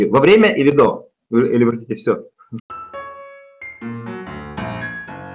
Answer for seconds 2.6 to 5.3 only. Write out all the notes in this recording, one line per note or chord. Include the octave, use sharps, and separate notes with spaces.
E6
C#5
C7
A#2
F#3
D2
A#1
G#6
F#1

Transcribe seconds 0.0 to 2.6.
Во время или до? Или вы хотите все?